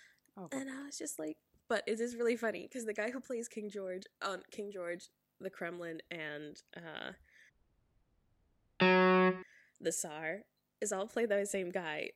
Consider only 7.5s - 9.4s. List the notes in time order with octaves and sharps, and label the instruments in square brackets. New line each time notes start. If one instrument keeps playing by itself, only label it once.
[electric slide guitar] F#3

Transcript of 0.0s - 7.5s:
Oh, and I was just like, but it is really funny because the guy who plays King George on King George, the Kremlin, and uh